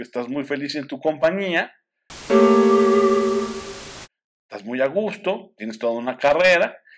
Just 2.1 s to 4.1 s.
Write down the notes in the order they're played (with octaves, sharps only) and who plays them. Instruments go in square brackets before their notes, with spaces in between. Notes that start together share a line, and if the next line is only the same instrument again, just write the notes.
[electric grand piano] A3 A#3 C#5 [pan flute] G4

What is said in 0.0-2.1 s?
estás muy feliz en tu compañía,